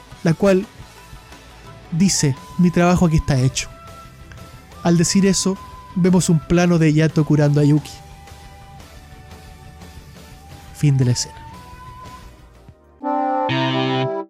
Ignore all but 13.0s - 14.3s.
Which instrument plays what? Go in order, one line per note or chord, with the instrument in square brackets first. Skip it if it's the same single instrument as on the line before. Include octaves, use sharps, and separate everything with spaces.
[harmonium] C4 D4
[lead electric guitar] C3 [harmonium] E4 A#5
[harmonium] G3 E4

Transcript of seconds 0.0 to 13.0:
la cual dice, mi trabajo aquí está hecho. Al decir eso, vemos un plano de Yato curando a Yuki. Fin de la escena.